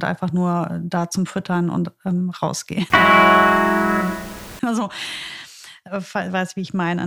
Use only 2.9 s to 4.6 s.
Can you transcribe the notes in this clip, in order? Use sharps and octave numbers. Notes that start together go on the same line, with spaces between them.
F#3 G#3 E4 F#4